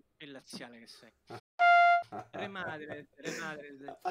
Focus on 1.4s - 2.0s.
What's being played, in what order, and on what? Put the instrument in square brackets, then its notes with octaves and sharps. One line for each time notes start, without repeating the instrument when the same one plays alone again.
[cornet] F5